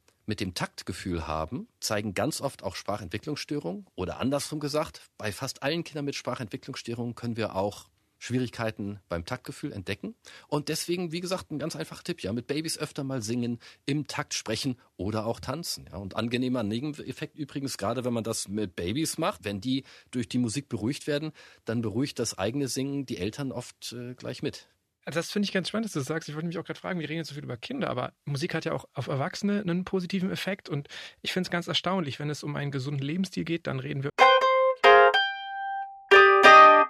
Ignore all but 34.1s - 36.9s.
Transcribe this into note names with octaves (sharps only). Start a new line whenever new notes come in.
B4 C5 G5 G6
C5
G#4 A#4 C5 F5
G5
G4 D5 D#6
D4 G4 D#5 D#6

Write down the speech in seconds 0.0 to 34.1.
mit dem Taktgefühl haben, zeigen ganz oft auch Sprachentwicklungsstörungen. Oder andersrum gesagt, bei fast allen Kindern mit Sprachentwicklungsstörungen können wir auch Schwierigkeiten beim Taktgefühl entdecken. Und deswegen, wie gesagt, ein ganz einfacher Tipp, ja, mit Babys öfter mal singen, im Takt sprechen oder auch tanzen, ja. Und angenehmer Nebeneffekt übrigens, gerade wenn man das mit Babys macht, wenn die durch die Musik beruhigt werden, dann beruhigt das eigene Singen die Eltern oft äh, gleich mit. Also das finde ich ganz spannend, dass du sagst. Ich wollte mich auch gerade fragen, wir reden jetzt so viel über Kinder, aber Musik hat ja auch auf Erwachsene einen positiven Effekt und ich finde es ganz erstaunlich, wenn es um einen gesunden Lebensstil geht, dann reden wir